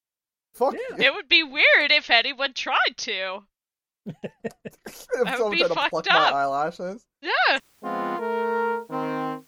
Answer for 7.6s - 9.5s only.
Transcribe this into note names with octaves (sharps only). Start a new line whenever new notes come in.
F3 G#3 B3 C4 F4
A3 A#4
D#3 C4